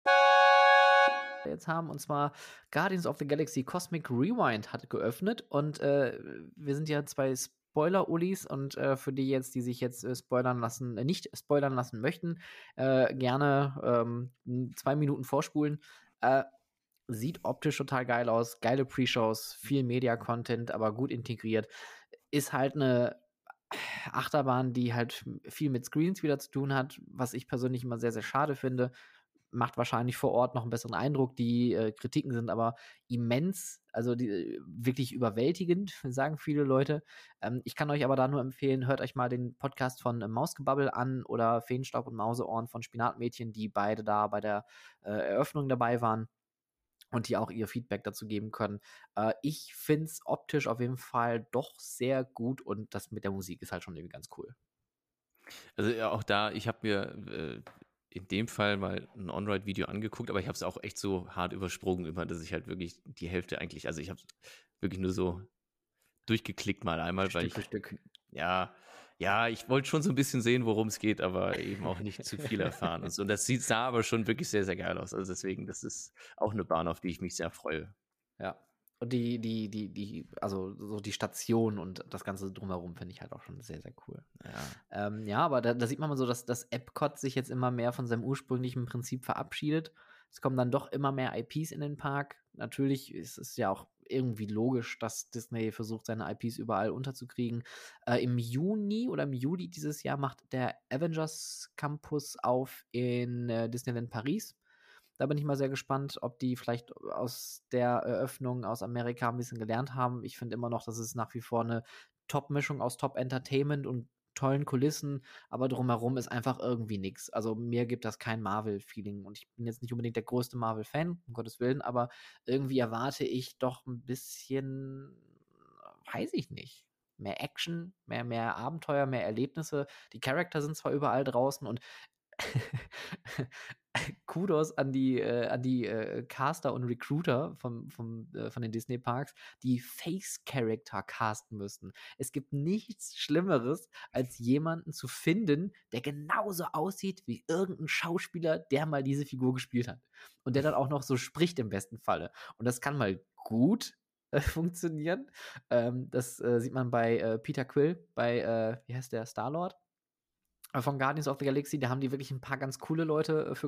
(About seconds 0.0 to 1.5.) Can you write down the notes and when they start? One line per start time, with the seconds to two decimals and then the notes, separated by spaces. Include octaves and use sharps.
0.07 C#5 F#5 G#5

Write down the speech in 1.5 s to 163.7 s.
jetzt haben? Und zwar Guardians of the Galaxy Cosmic Rewind hat geöffnet und äh, wir sind ja zwei Spoiler-Ulis und äh, für die jetzt, die sich jetzt äh, spoilern lassen, äh, nicht spoilern lassen möchten, äh, gerne ähm, zwei Minuten vorspulen. Äh, sieht optisch total geil aus, geile Pre-Shows, viel Media-Content, aber gut integriert. Ist halt eine Achterbahn, die halt viel mit Screens wieder zu tun hat, was ich persönlich immer sehr, sehr schade finde. Macht wahrscheinlich vor Ort noch einen besseren Eindruck. Die äh, Kritiken sind aber immens, also die, wirklich überwältigend, sagen viele Leute. Ähm, ich kann euch aber da nur empfehlen, hört euch mal den Podcast von äh, Mausgebabbel an oder Feenstaub und Mauseohren von Spinatmädchen, die beide da bei der äh, Eröffnung dabei waren und die auch ihr Feedback dazu geben können. Äh, ich finde es optisch auf jeden Fall doch sehr gut und das mit der Musik ist halt schon irgendwie ganz cool. Also ja, auch da, ich habe mir äh, in dem Fall mal ein On-Ride-Video angeguckt, aber ich habe es auch echt so hart übersprungen immer, dass ich halt wirklich die Hälfte eigentlich, also ich habe wirklich nur so durchgeklickt mal einmal, Stück weil ich, Stück. Ja, ja, ich wollte schon so ein bisschen sehen, worum es geht, aber eben auch nicht zu viel erfahren und so. Und das sieht sah aber schon wirklich sehr, sehr geil aus. Also deswegen, das ist auch eine Bahn, auf die ich mich sehr freue. Ja. Und die, die, die, die, also so die Station und das Ganze drumherum finde ich halt auch schon sehr, sehr cool. Ja, ähm, ja aber da, da sieht man mal so, dass das Epcot sich jetzt immer mehr von seinem ursprünglichen Prinzip verabschiedet. Es kommen dann doch immer mehr IPs in den Park. Natürlich ist es ja auch irgendwie logisch, dass Disney versucht, seine IPs überall unterzukriegen. Äh, Im Juni oder im Juli dieses Jahr macht der Avengers Campus auf in äh, Disneyland Paris. Da bin ich mal sehr gespannt, ob die vielleicht aus der Eröffnung aus Amerika ein bisschen gelernt haben. Ich finde immer noch, dass es nach wie vor eine Top-Mischung aus Top-Entertainment und tollen Kulissen, aber drumherum ist einfach irgendwie nichts. Also mir gibt das kein Marvel-Feeling und ich bin jetzt nicht unbedingt der größte Marvel-Fan, um Gottes Willen, aber irgendwie erwarte ich doch ein bisschen, weiß ich nicht. Mehr Action, mehr, mehr Abenteuer, mehr Erlebnisse. Die Charakter sind zwar überall draußen und Kudos an die, äh, an die äh, Caster und Recruiter vom, vom, äh, von den Disney Parks, die Face-Character casten müssten. Es gibt nichts Schlimmeres, als jemanden zu finden, der genauso aussieht wie irgendein Schauspieler, der mal diese Figur gespielt hat. Und der dann auch noch so spricht im besten Falle. Und das kann mal gut äh, funktionieren. Ähm, das äh, sieht man bei äh, Peter Quill, bei, äh, wie heißt der, Star-Lord? Von Guardians of the Galaxy, da haben die wirklich ein paar ganz coole Leute äh, für